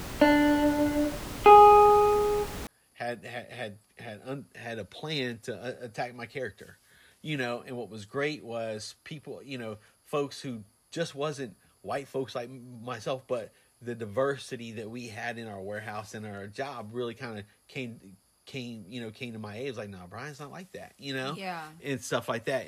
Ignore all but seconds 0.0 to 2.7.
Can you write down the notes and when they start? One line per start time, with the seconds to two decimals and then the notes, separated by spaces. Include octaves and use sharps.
0.21 D4
1.46 G#4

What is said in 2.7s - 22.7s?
had had had had, un, had a plan to uh, attack my character you know and what was great was people you know folks who just wasn't white folks like myself but the diversity that we had in our warehouse and our job really kind of came came you know came to my aid. It was like no brian's not like that you know? Yeah. and stuff like that.